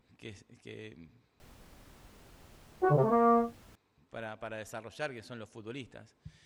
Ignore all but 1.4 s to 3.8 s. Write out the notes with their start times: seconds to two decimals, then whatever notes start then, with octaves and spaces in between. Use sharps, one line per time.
2.83 F#4
2.90 D3
2.96 C3
3.03 A3
3.09 A#3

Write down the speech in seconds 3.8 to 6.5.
para, para desarrollar, que son los futbolistas